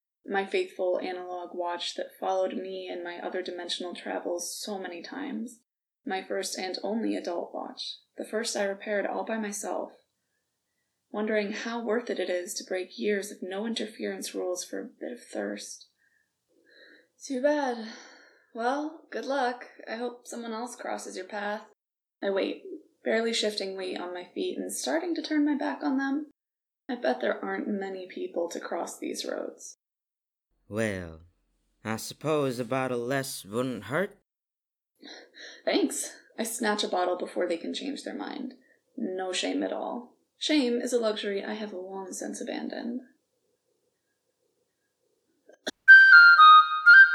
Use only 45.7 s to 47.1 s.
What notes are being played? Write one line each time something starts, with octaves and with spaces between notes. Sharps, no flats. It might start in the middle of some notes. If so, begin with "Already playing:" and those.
G6
F6
D#6
F6
G6